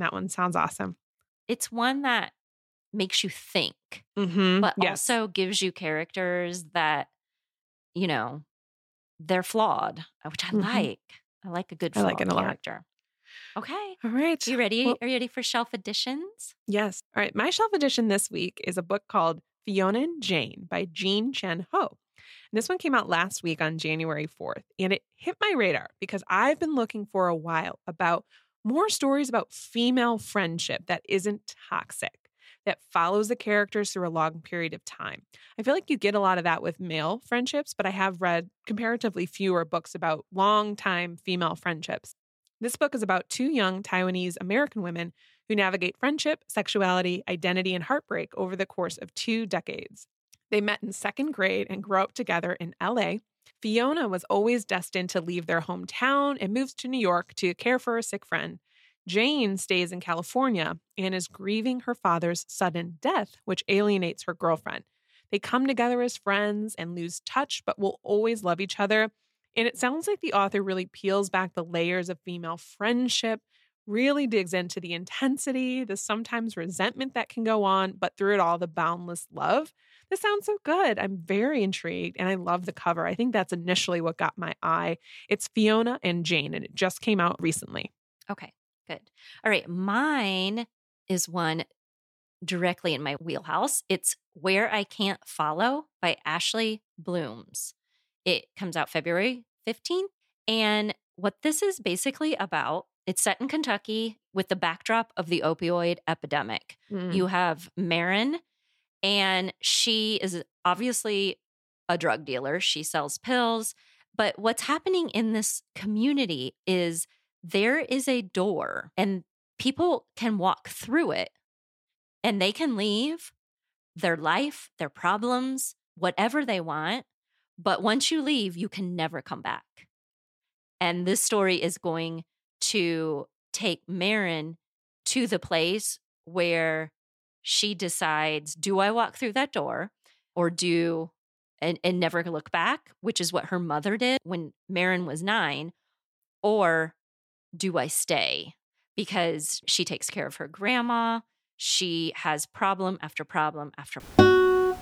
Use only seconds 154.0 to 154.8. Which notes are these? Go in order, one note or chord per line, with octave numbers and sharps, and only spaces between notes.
F#4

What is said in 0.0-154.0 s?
that one sounds awesome. It's one that makes you think, mm-hmm. but yes. also gives you characters that, you know, they're flawed, which I mm-hmm. like. I like a good I like it a character. Lot. Okay. All right. You ready? Well, Are you ready for shelf editions? Yes. All right. My shelf edition this week is a book called Fiona and Jane by Jean Chen Ho. And this one came out last week on January 4th, and it hit my radar because I've been looking for a while about more stories about female friendship that isn't toxic, that follows the characters through a long period of time. I feel like you get a lot of that with male friendships, but I have read comparatively fewer books about long time female friendships. This book is about two young Taiwanese American women who navigate friendship, sexuality, identity, and heartbreak over the course of two decades. They met in second grade and grew up together in LA. Fiona was always destined to leave their hometown and moves to New York to care for a sick friend. Jane stays in California and is grieving her father's sudden death, which alienates her girlfriend. They come together as friends and lose touch, but will always love each other. And it sounds like the author really peels back the layers of female friendship, really digs into the intensity, the sometimes resentment that can go on, but through it all, the boundless love. This sounds so good. I'm very intrigued and I love the cover. I think that's initially what got my eye. It's Fiona and Jane, and it just came out recently. Okay, good. All right, mine is one directly in my wheelhouse. It's Where I Can't Follow by Ashley Blooms. It comes out February 15th. And what this is basically about, it's set in Kentucky with the backdrop of the opioid epidemic. Mm. You have Marin, and she is obviously a drug dealer. She sells pills. But what's happening in this community is there is a door, and people can walk through it and they can leave their life, their problems, whatever they want. But once you leave, you can never come back. And this story is going to take Marin to the place where she decides do I walk through that door or do and, and never look back, which is what her mother did when Marin was nine, or do I stay? Because she takes care of her grandma. She has problem after problem after